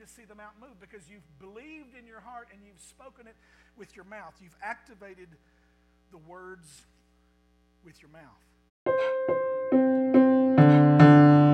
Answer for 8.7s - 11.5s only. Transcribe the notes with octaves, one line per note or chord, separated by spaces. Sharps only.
C5
C5
C4
C4
D3
D3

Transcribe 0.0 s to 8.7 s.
to see the mountain move because you've believed in your heart and you've spoken it with your mouth. You've activated the words with your mouth.